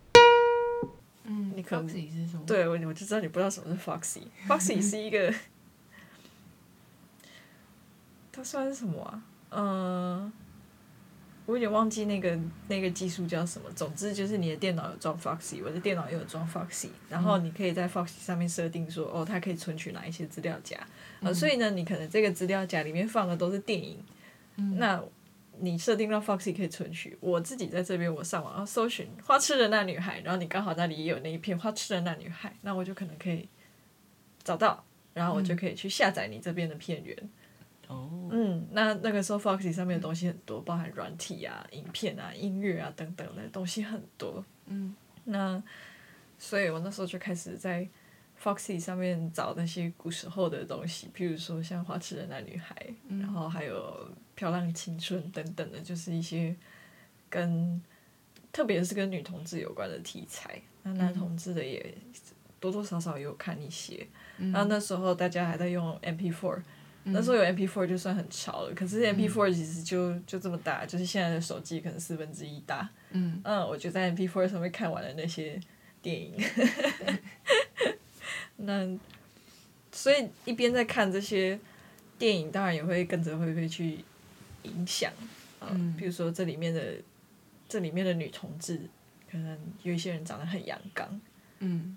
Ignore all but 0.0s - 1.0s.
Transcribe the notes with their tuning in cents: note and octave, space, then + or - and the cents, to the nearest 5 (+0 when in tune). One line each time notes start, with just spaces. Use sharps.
A#4 +35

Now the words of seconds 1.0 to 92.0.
嗯，你可能 Foxy 是什么？对，我我就知道你不知道什么是 Foxy。Foxy 是一个，它算是什么啊？嗯、我有点忘记那个那个技术叫什么。总之就是你的电脑有装 Foxy，我的电脑也有装 Foxy，然后你可以在 Foxy 上面设定说，哦，它可以存取哪一些资料夹。呃，所以呢，你可能这个资料夹里面放的都是电影，那 你设定让 Foxy 可以存取。我自己在这边，我上网要搜寻花痴的那女孩，然后你刚好那里也有那一片花痴的那女孩，那我就可能可以找到，然后我就可以去下载你这边的片源。哦，嗯，那那个时候 Foxy 上面的东西很多，包含软体啊、影片啊、音乐啊等等的东西很多。嗯那所以我那时候就开始在 Foxy 上面找那些古时候的东西，譬如说像《花痴的那女孩》然后还有《漂亮青春》等等的，就是一些跟特别是跟女同志有关的题材。那男同志的也多多少少有看一些。然后那时候大家还在用 MP4。那时候有 MP4 就算很潮了，可是 MP4 其实就就这么大，就是现在的手机可能四分之一大。嗯。嗯，我就在 MP4 上面看完了那些 电影。那所以一边在看这些电影，当然也会跟着会会去影响。啊、嗯。比如说这里面的这里面的女同志，可能有一些人长得很阳刚，嗯。